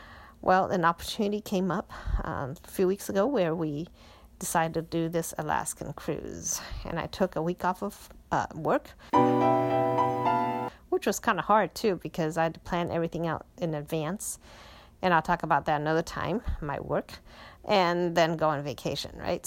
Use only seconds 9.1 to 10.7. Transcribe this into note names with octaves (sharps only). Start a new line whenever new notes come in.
B2 B3 D4 G5 B5
E5 G5
E5 G5
G5 B5
F5 A5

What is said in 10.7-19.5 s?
which was kind of hard too because I had to plan everything out in advance. And I'll talk about that another time, my work, and then go on vacation, right?